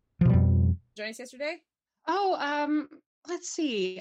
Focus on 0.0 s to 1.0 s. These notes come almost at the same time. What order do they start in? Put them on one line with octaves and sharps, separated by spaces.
F3 B2 G3 F2